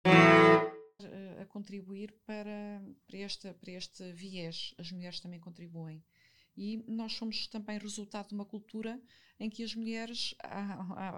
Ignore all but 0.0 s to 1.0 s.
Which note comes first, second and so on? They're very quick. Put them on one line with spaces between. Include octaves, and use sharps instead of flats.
F#3 E2 A2